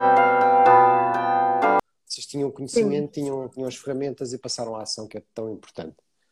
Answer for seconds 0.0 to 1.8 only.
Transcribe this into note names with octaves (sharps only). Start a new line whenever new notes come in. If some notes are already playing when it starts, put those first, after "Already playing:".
Already playing: B2 G3 C4 G5
F5
G5
B2 B3 F4 A5
G5
D3 G3 F5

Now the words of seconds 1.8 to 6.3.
Vocês tinham conhecimento, tinham, tinham as ferramentas e passaram à ação, que é tão importante.